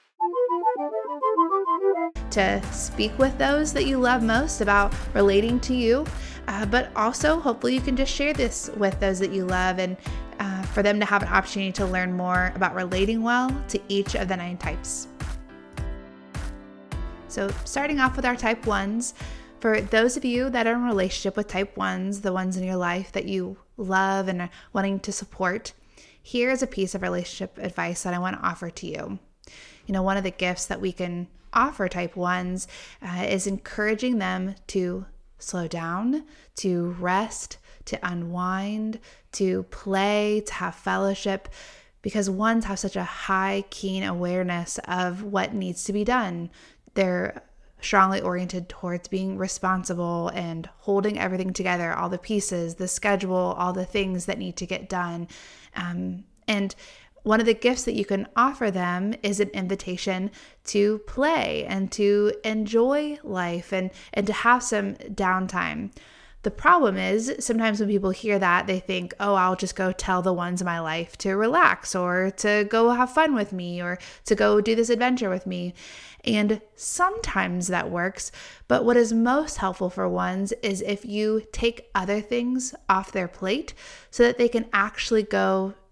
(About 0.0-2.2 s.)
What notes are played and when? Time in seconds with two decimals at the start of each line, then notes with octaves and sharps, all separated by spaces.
0.19 F4 A5
0.33 B4 C6
0.49 F4 B5
0.63 B4 A5
0.77 D4 G5
0.92 A4 E5
0.95 C5
1.07 D4 B5
1.21 A4 C5 C6
1.36 E4 C6
1.50 G4 B4 D6
1.65 E4 C6
1.79 G4 B4
1.94 E4 F5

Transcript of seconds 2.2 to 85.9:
to speak with those that you love most about relating to you. Uh, but also, hopefully, you can just share this with those that you love and for them to have an opportunity to learn more about relating well to each of the nine types. So, starting off with our type ones, for those of you that are in relationship with type ones, the ones in your life that you love and are wanting to support, here is a piece of relationship advice that I want to offer to you. You know, one of the gifts that we can offer type ones uh, is encouraging them to slow down, to rest, to unwind, to play, to have fellowship, because ones have such a high, keen awareness of what needs to be done. They're strongly oriented towards being responsible and holding everything together all the pieces, the schedule, all the things that need to get done. Um, and one of the gifts that you can offer them is an invitation to play and to enjoy life and, and to have some downtime. The problem is sometimes when people hear that, they think, oh, I'll just go tell the ones in my life to relax or to go have fun with me or to go do this adventure with me. And sometimes that works, but what is most helpful for ones is if you take other things off their plate so that they can actually go